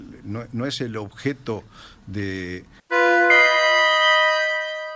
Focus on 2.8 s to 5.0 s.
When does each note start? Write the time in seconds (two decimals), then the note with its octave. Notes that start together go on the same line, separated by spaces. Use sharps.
2.91 F4 B4
3.30 D#5 B5 G6 C7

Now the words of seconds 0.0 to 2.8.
no, es el objeto de